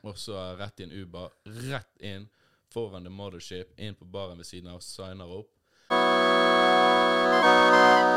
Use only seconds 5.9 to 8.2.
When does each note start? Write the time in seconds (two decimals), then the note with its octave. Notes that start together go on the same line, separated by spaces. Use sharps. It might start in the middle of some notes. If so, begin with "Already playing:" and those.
Already playing: F#3 B3 E4 C#6
7.32 C6
7.42 F#3 B3 D#4 C#6
7.72 C6
7.96 B5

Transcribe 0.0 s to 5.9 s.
Og så rett i en Uber, rett inn foran The Mothership, inn på baren ved siden av, signer opp.